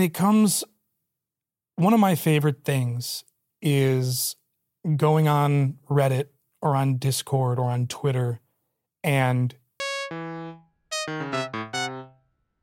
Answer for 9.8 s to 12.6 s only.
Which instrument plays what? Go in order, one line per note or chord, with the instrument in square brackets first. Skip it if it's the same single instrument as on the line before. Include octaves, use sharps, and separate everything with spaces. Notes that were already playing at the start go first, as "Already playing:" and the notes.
Already playing: [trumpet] C#5
[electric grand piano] E3
[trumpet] D#5
[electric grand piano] D#3
C#3
[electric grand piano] C3 [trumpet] E5
[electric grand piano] A2
[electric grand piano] C3 [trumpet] F#5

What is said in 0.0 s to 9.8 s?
it comes, one of my favorite things is going on Reddit or on Discord or on Twitter and